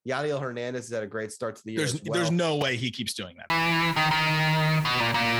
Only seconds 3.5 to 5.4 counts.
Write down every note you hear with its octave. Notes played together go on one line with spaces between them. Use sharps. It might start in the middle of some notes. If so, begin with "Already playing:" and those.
Already playing: E3
D#3
D#3
B2
A#2
A#2